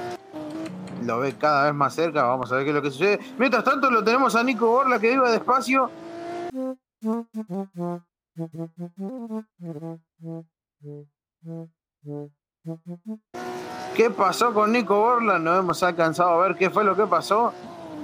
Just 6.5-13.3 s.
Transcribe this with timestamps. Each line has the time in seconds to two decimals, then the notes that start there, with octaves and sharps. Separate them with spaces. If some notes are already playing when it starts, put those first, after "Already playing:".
6.52 C4
7.03 A3
7.13 A#3
7.34 A3
7.49 F3
7.54 G3
7.75 F3
8.36 E3
8.53 D3
8.57 E3
8.77 F3
8.97 G3
9.09 C4
9.18 A#3
9.28 A3
9.59 F3
9.66 E3
9.74 D3
9.80 E3
10.20 E3
10.81 D3
11.43 E3
12.04 D3
12.65 E3
12.86 F3
13.06 A3